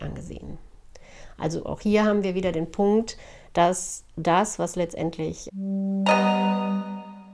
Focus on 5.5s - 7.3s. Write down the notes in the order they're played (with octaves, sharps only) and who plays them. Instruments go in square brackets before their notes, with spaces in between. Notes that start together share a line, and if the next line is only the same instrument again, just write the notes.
[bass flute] G3
[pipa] B3 D#5 A#5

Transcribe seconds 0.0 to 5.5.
angesehen. Also auch hier haben wir wieder den Punkt, dass das, was letztendlich